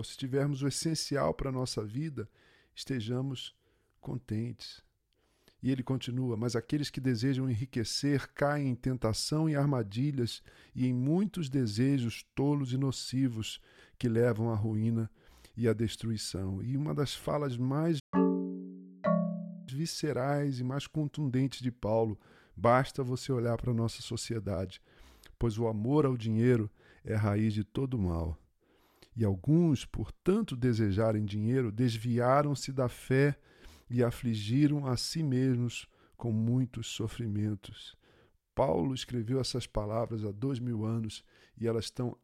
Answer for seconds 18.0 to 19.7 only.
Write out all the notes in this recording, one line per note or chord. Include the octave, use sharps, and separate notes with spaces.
F#3 C#4 G4 A4
F3 G#3 D5 D#5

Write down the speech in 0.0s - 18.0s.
Se tivermos o essencial para a nossa vida, estejamos contentes. E ele continua: Mas aqueles que desejam enriquecer caem em tentação e armadilhas e em muitos desejos tolos e nocivos que levam à ruína e a destruição. E uma das falas mais